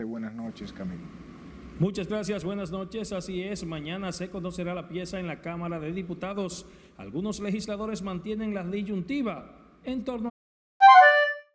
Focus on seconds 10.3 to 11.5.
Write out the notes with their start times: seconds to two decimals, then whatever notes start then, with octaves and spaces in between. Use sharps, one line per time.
10.81 G5
10.88 C6
10.95 F#5
11.01 D5